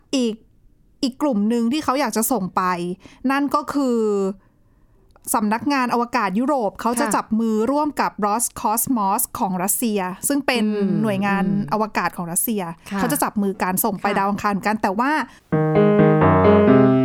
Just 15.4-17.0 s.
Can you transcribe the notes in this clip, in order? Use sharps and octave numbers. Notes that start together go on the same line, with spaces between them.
D#3
G#3
D#3
F#2
G#3
C3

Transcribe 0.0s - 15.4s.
อีกอีกกลุ่มหนึ่งที่เขาอยากจะส่งไปนั่นก็คือ สำนักงานอวกาศยุโรปเขาจะค่ะจับมือร่วมกับ Roscosmos ของรัสเซีย ซึ่งเป็นอืมหน่วยงานอวกาศของรัสเซียค่ะเขาจะจับมือการส่งไปค่ะดาวอังคารกัน แต่ว่า